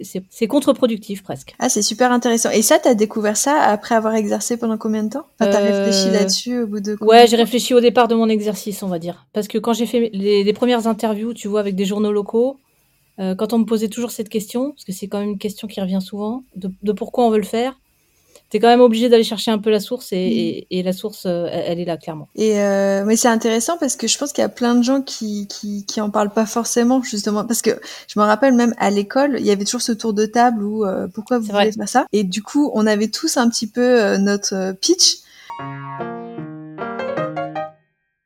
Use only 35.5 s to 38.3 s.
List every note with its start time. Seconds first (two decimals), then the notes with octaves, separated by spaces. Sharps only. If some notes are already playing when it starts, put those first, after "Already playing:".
Already playing: A#5 C#6
35.59 C#3
35.99 F3 A#3
36.38 D#3
36.78 G3 A#3
36.99 C5
37.08 C#5
37.17 D#3 C5 D#5
37.36 C#5 F5
37.55 D#5 G5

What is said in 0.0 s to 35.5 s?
c'est contre-productif presque. Ah, c'est super intéressant. Et ça, tu as découvert ça après avoir exercé pendant combien de temps? Enfin, Tu as réfléchi là-dessus au bout de Ouais, j'ai réfléchi au départ de mon exercice, on va dire. Parce que quand j'ai fait les, les, premières interviews, tu vois, avec des journaux locaux, euh, quand on me posait toujours cette question, parce que c'est quand même une question qui revient souvent, de, pourquoi on veut le faire, tu es quand même obligé d'aller chercher un peu la source et, mm. la source, euh, elle, est là clairement. Et euh, mais c'est intéressant parce que je pense qu'il y a plein de gens qui, qui, qui en parlent pas forcément justement parce que je me rappelle même à l'école, il y avait toujours ce tour de table où pourquoi vous voulez faire ça? Et du coup on avait tous un petit peu notre pitch